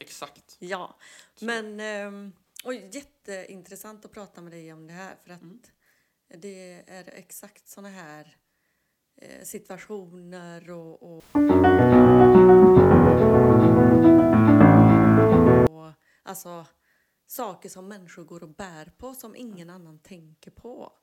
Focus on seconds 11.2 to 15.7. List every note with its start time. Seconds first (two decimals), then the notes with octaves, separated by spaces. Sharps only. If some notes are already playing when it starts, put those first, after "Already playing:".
11.35 D4
11.49 F#2
11.64 F#4
11.78 B2
11.92 B1
12.05 B1
12.20 F#4
12.35 F#3
12.49 F#4
12.62 F#3
12.77 F#1
12.91 E2
13.05 B2
13.20 A3
13.34 B2
13.48 A2
13.62 E3
13.76 B3
13.91 E3
14.04 E4
14.18 E4
14.33 A2
14.47 D4
14.61 A1
14.75 A2
14.89 A2
15.03 A2
15.17 A3
15.32 E2
15.46 B2